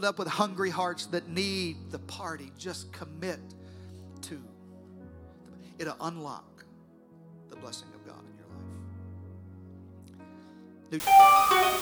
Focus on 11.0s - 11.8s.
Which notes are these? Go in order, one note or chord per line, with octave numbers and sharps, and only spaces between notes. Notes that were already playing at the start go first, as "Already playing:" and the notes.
G5
D5
D#6
F#4
D#5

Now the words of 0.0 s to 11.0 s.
it up with hungry hearts that need the party. Just commit to it'll unlock the blessing of God in your life. New